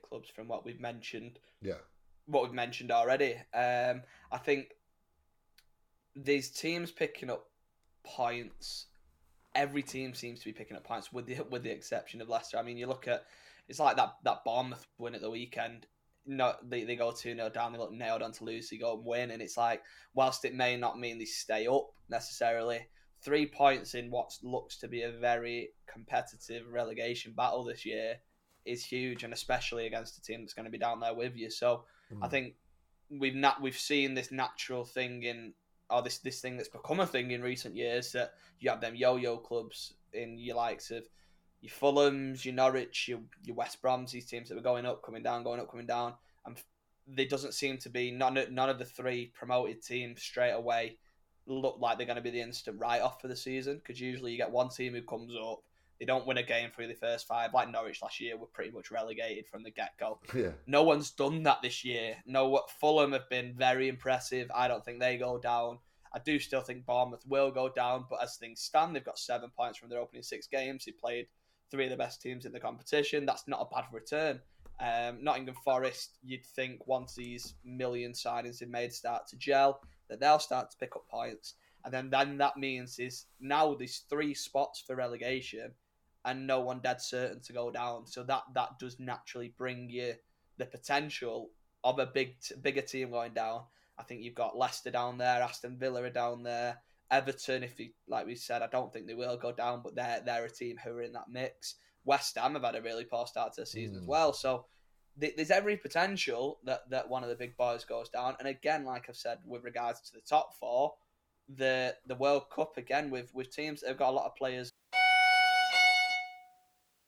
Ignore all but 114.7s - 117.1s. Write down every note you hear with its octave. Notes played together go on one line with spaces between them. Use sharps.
F#5
F#5